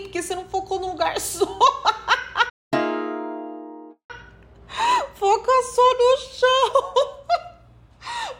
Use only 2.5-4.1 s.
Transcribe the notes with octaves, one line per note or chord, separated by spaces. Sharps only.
A#3 D#4 F4 G#4 E5